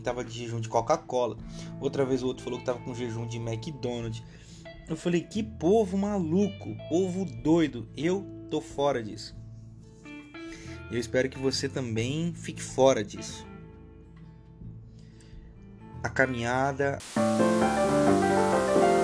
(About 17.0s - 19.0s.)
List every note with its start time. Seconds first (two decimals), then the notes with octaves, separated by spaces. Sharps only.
17.17 A2 D5
17.39 F3 A3 C5
17.61 D2 G5
17.77 D5
17.84 G3
17.89 D3 D4
18.07 G2 F4
18.22 G4
18.30 G3
18.37 A4
18.52 C2 C5
18.68 D5
18.75 C3 F3 A3
18.82 F5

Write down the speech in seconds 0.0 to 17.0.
estava de jejum de Coca-Cola, outra vez o outro falou que estava com jejum de McDonald's. Eu falei, que povo maluco, povo doido, eu tô fora disso. Eu espero que você também fique fora disso. A caminhada,